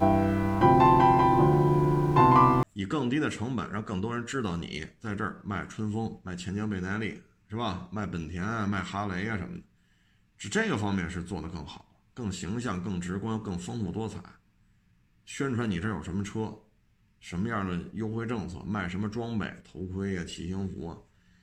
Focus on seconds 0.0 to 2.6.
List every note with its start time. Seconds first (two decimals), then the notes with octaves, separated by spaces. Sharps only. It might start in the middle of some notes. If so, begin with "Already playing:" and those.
Already playing: G2 E3 E5 G5
0.61 D2 C3 F3 G5 B5
0.80 A5 C6
1.00 G5 B5
1.19 G5 B5
1.38 D2 D3 F3
2.16 C2 B2 A5 C6
2.31 C6
2.35 B5 D6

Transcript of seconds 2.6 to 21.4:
以更低的成本，让更多人知道你在这儿卖春风、卖钱江倍耐力，是吧？卖本田啊、卖哈雷啊什么的，是这个方面是做得更好、更形象、更直观、更丰富多彩。宣传你这有什么车，什么样的优惠政策，卖什么装备、头盔啊、骑行服啊，